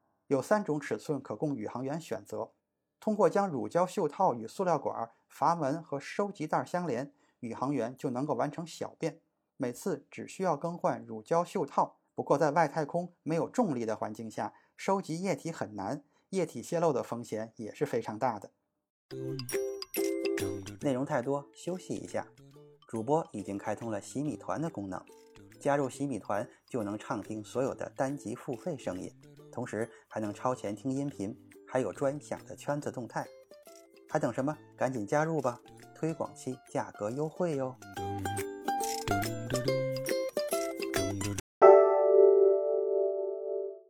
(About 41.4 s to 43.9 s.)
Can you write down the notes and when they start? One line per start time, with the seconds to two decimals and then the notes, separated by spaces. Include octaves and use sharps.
41.62 F#4 G4 A4 D5 E5